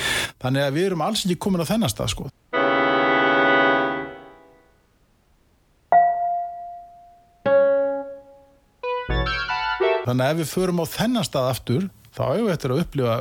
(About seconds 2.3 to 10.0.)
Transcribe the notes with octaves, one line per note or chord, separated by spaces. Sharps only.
D#2 C#3 B3 E4 G4 C#5
F5
C#4
B4
A1 B2 C#5 A6
C#6 E6 F6 G6 G#6 D7
F#5 A5 B5 F6 F#6
F#4 G4 A4 A#4 E5